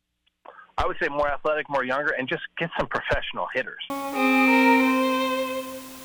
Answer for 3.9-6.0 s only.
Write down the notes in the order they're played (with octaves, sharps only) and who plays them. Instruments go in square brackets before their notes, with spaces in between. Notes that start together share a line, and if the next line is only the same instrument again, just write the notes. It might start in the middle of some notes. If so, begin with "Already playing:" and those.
Already playing: [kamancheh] C#4
[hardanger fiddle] C4 [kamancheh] G#4
[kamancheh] A#4
C5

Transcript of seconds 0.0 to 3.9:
I would say more athletic, more younger, and just get some professional hitters.